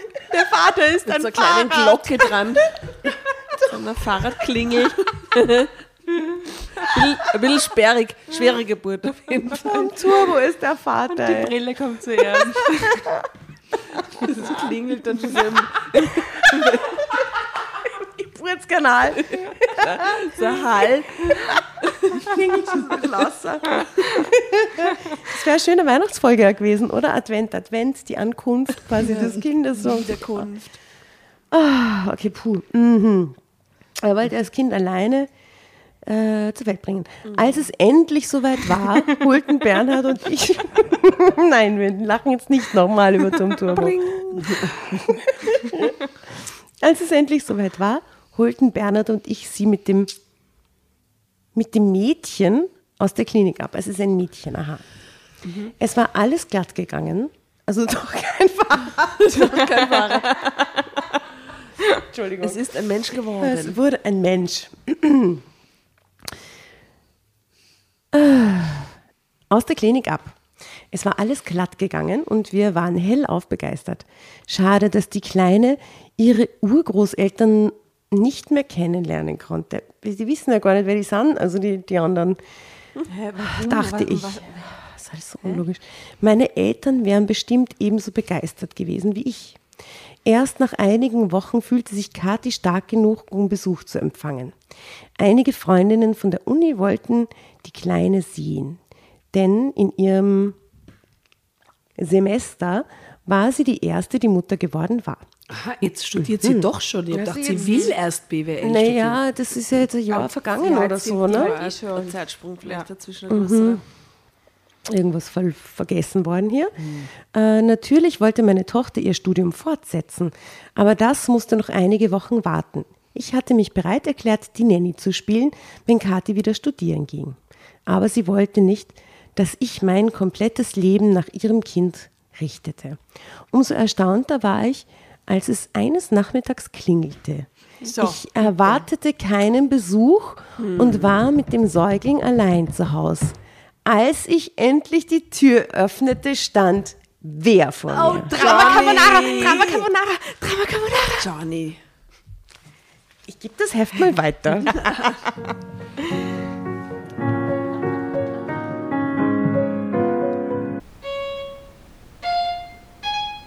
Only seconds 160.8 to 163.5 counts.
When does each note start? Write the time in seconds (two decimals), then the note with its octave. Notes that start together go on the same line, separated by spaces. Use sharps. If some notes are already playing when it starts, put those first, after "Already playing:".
161.02 C#5
162.23 F5
163.03 G#5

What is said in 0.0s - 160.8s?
der Vater ist ein Mit so einer kleinen. Glocke dran. so einer Fahrradklingel. ein bisschen sperrig. Schwere Geburt auf jeden Fall. Tom Turbo ist der Vater. Die ey. Brille kommt zuerst. Das klingelt dann schon Geburtskanal. so Hall. Das wäre eine schöne Weihnachtsfolge gewesen, oder? Advent, Advent, die Ankunft quasi des Kindes. So. Wiederkunft. Ah, okay, puh. Mhm. Er wollte das Kind alleine äh, zur Welt bringen. Als es endlich soweit war, holten Bernhard und ich. Nein, wir lachen jetzt nicht nochmal über Tom Turbo. Als es endlich soweit war, holten Bernhard und ich sie mit dem, mit dem Mädchen aus der Klinik ab. Es ist ein Mädchen, aha. Es war alles glatt gegangen. Also doch kein Fahrrad. Entschuldigung. Es ist ein Mensch geworden. Es wurde ein Mensch. Aus der Klinik ab. Es war alles glatt gegangen und wir waren hellauf begeistert. Schade, dass die Kleine ihre Urgroßeltern nicht mehr kennenlernen konnte. Sie wissen ja gar nicht, wer die sind, also die, die anderen. Dachte ich. Das ist alles so unlogisch. Meine Eltern wären bestimmt ebenso begeistert gewesen wie ich. Erst nach einigen Wochen fühlte sich Kathi stark genug, um Besuch zu empfangen. Einige Freundinnen von der Uni wollten die Kleine sehen, denn in ihrem Semester war sie die erste, die Mutter geworden war. Aha, jetzt studiert sie doch schon. Ich hab gedacht, sie will erst BWL studieren. Naja, das ist ja jetzt ein Jahr vergangen ja, oder sie- so, ne? war eh schon. Ein Zeitsprung vielleicht dazwischen. ein größerer. irgendwas voll vergessen worden hier. Äh, natürlich wollte meine Tochter ihr Studium fortsetzen, aber das musste noch einige Wochen warten. Ich hatte mich bereit erklärt, die Nanny zu spielen, wenn Kathi wieder studieren ging. Aber sie wollte nicht, dass ich mein komplettes Leben nach ihrem Kind richtete. Umso erstaunter war ich, als es eines Nachmittags klingelte. So. Ich erwartete keinen Besuch und war mit dem Säugling allein zu Hause. Als ich endlich die Tür öffnete, stand wer vor mir? Drama Carbonara, Drama Carbonara, Drama Carbonara. Johnny. Ich gebe das Heft mal weiter.